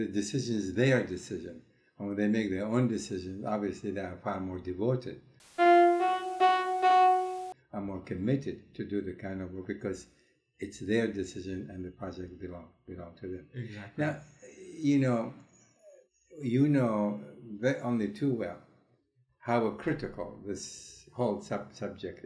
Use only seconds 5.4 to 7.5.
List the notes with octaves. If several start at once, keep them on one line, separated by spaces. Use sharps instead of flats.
F4
F#4
F#4
F#4